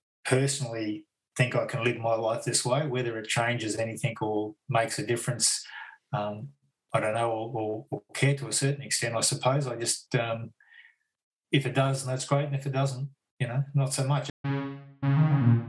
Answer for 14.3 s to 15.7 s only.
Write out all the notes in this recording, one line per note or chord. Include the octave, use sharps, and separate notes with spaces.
C#3
C#3
D#3
C#3
A#2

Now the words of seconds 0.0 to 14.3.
personally think I can live my life this way, whether it changes anything or makes a difference. Um, I don't know, or, or, or, care to a certain extent. I suppose I just, um, if it does, that's great, and if it doesn't, you know, not so much.